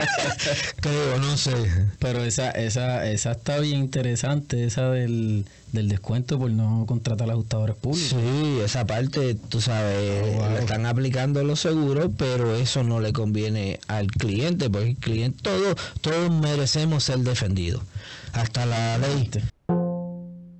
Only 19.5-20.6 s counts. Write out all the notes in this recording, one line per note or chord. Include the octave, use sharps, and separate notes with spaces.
F3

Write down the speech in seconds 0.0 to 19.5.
creo no sé Pero esa, esa, esa está bien interesante, esa del, del descuento por no contratar ajustadores públicos. sí esa parte tú sabes Oh, wow. están aplicando los seguros pero eso no le conviene al cliente porque el cliente todos todos merecemos ser defendidos hasta la ley